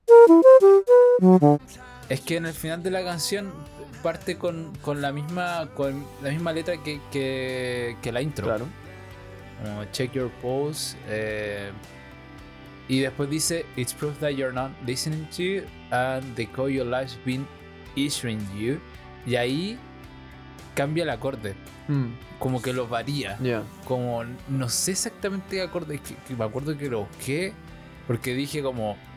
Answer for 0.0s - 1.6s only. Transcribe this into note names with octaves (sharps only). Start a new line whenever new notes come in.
A#4
E4
C5
G4
B4
F#3
D3